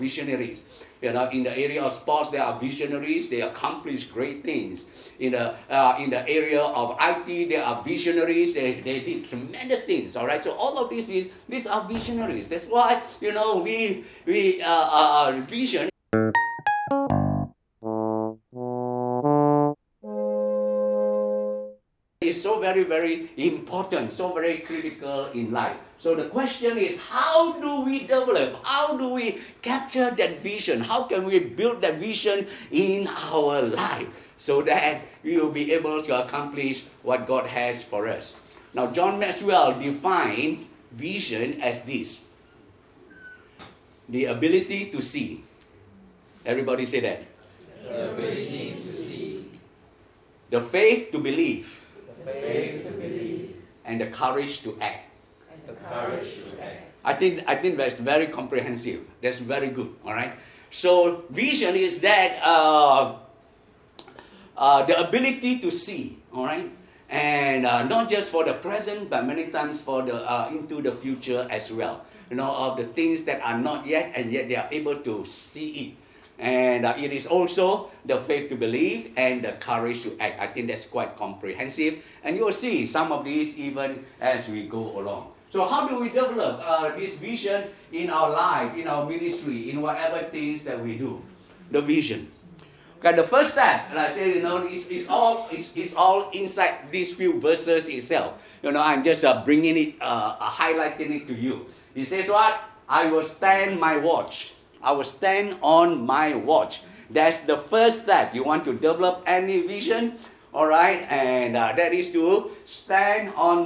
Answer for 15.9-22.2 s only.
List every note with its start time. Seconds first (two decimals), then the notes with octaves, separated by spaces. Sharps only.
16.13 A2
16.35 A#5
16.67 G#5
16.91 C#4
17.10 G1
17.84 A2
18.55 B2
19.23 D3
20.05 G#3 C5